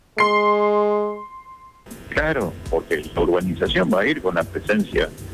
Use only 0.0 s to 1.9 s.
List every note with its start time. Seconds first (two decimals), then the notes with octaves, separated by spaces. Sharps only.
0.18 G#3 C6 C7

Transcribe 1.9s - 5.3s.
Claro, porque la urbanización va a ir con la presencia